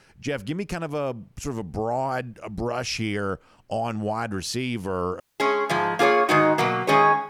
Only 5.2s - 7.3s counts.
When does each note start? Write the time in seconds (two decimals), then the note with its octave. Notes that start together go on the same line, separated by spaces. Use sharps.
5.40 G#3 C#4 G#4
5.69 G#2 F3 G#3
5.99 A#3 F4 G#4 C#5
6.29 G#2 D#3 G#3 D#4 F#4
6.58 B2 F#3 A#3
6.87 D#3 G#3 C#4 G#4 C#5